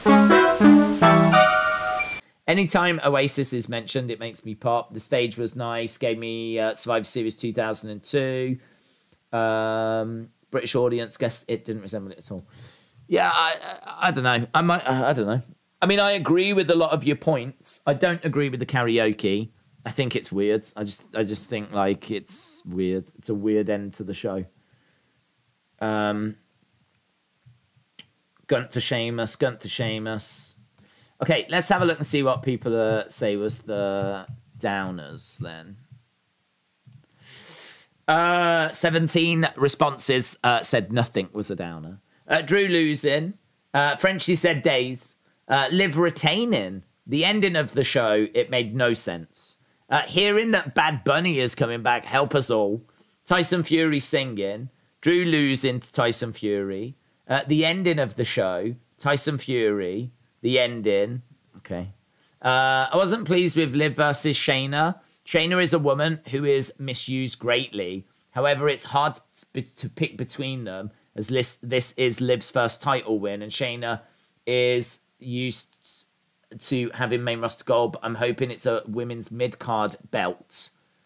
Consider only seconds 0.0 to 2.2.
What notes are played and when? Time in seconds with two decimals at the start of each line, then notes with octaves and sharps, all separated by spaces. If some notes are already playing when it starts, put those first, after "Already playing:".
0.06 G#3 C#4
0.30 E4 F#4 B4 C5 E5
0.60 G#3 D4
1.02 E3 G3 E4 E5 A5 C#6
1.32 D#5 F#5 D6 F6
1.99 D7